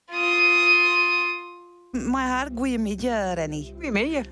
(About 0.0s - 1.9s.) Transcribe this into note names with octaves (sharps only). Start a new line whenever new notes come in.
F4 D#6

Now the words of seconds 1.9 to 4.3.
Maar haar, goeiemiddag Renny. Goeiemiddag.